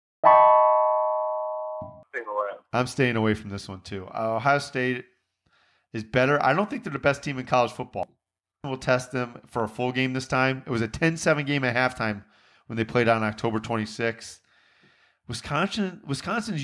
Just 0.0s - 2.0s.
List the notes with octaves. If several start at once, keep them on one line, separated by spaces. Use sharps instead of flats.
D#5 E5 G5 A5 B5 C#6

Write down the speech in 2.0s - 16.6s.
staying away. I'm staying away from this one too. Uh, Ohio State is better. I don't think they're the best team in college football. We'll test them for a full game this time. It was a 10-7 game at halftime when they played on October 26th. Wisconsin Wisconsin's